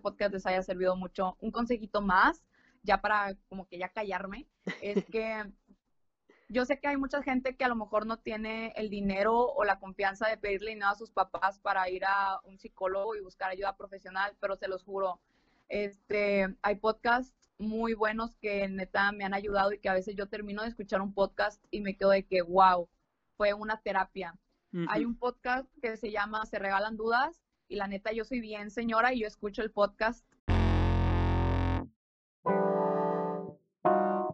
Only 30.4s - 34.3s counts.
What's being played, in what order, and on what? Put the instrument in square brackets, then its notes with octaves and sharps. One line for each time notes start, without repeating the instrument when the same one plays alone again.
[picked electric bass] F1
[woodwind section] D3 E3 F3 [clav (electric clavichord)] G3 B4
[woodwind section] F3 G3 [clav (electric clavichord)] D#4 F4 F#4